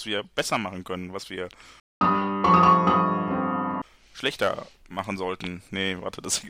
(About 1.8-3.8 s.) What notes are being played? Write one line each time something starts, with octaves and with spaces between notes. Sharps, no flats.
G2 D#6
F3 C#6
D#6
C#6
G2 D#6
C4